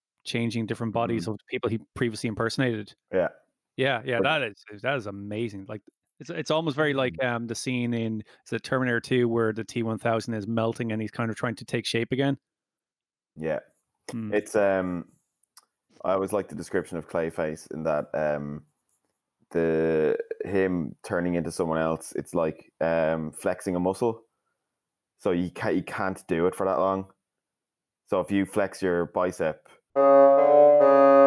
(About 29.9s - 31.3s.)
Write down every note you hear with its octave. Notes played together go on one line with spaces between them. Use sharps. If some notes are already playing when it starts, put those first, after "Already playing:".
C#3
D3
C#3